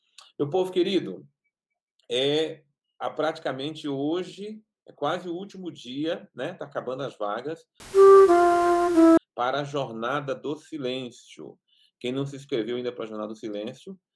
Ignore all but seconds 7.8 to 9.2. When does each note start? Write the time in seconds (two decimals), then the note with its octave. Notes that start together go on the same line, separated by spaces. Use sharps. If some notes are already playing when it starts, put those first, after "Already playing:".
7.95 G4
8.28 F4
8.94 E4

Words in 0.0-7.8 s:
Meu povo querido, é a, praticamente hoje é quase o último dia, né? Está acabando as vagas